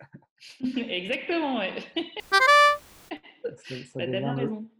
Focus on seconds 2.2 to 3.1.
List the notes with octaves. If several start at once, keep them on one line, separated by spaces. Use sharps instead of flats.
G4
C5
D5